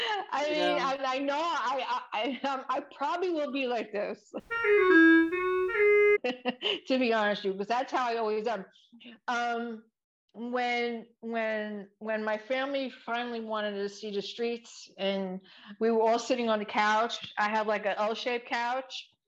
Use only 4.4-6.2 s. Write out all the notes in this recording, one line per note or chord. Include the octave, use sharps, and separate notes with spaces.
A#4
G#4
F#4
E4
F#4
A#4
G#4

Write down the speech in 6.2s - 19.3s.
to be honest with you, because that's how I always am. Um, when when when my family finally wanted to see the streets and we were all sitting on the couch i have like an l-shaped couch